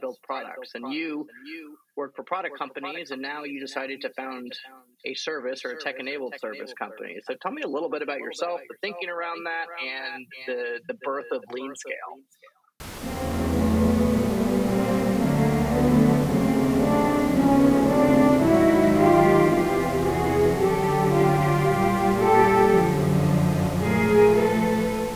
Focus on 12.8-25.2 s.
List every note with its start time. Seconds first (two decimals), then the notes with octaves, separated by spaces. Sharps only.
13.02 E2 C#3 F#3 A#3 C4
13.56 A3 B3
14.10 A#2 G3
14.64 A#3 C4
15.18 D2 D3 F#3 A3 A#3
15.72 A3 B3
16.26 D#2 C#3 F#3 A3 A#3 C4
16.80 C4 D4
17.34 D#2 C#3 F3 A3 B3 C#4
17.88 C4 D4
18.42 G#2 D#3 F#3 E4 F#4
18.96 F4 G4
19.50 E2 C3 E3 F4 G4
20.04 F#4 G#4
20.58 F#2 D3 F#3 G4 A4
21.11 F4 G4
21.66 A#2 G3
22.19 G4 A4
22.74 F#2 D3 F3
23.82 A#2 F3 A3 G#4 A#4
24.35 A4 B4